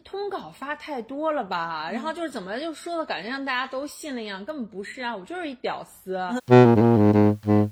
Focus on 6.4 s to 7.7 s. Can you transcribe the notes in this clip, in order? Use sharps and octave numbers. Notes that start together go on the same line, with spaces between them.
B2
A#2
G#2
A#2
G#2
G#2
G#2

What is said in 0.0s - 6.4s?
通稿发太多了吧，然后就是怎么就说的感觉让大家都信了一样，根本不是啊，我就是一屌丝。